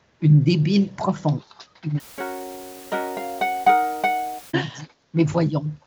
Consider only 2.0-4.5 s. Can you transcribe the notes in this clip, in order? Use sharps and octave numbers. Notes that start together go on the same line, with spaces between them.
C#4 F#4 A#4 C#5
C#4 F#4 A#4 D#5
F5
F#5
D#4 A#4 F#5
F#5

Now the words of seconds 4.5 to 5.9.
mais voyons,